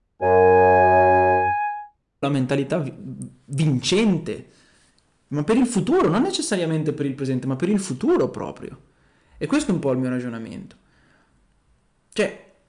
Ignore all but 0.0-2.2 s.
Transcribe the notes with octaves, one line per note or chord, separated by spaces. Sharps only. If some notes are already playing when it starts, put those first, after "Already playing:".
F#2 G#5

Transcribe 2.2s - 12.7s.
la mentalità vincente, ma per il futuro, non necessariamente per il presente, ma per il futuro proprio. E questo è un po' il mio ragionamento. Cioè,